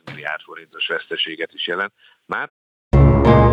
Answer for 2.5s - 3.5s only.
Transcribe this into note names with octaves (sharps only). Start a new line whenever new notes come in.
C#2 A2
C#2
A#2 G#3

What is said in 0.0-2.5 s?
milliárd forintos veszteséget is jelent, már